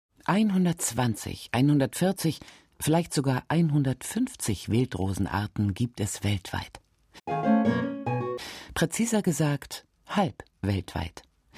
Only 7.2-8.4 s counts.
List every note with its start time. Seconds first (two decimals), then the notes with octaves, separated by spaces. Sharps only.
7.27 D#3 G#4 F5 G#5
7.43 A3 C#4 C5 F5
7.65 F#2 B2 A#3 C#5
7.82 C#4
8.06 B2 G#5
8.20 F#4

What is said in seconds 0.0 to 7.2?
120, 140, vielleicht sogar 150 Wildrosenarten gibt es weltweit.